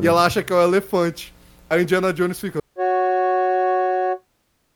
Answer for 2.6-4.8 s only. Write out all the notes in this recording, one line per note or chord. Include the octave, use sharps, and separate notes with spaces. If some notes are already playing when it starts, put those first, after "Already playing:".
F#4 C#5